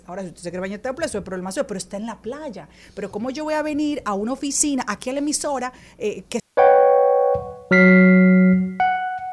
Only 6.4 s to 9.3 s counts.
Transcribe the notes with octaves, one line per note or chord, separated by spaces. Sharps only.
B4 C#5 D#5 F#5 G5 C#6
F#3 F6 B6 C7
F#5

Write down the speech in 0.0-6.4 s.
Ahora, si usted se quiere bañar en toples, eso es problema suyo, pero está en la playa. Pero ¿cómo yo voy a venir a una oficina, aquí a la emisora, eh, que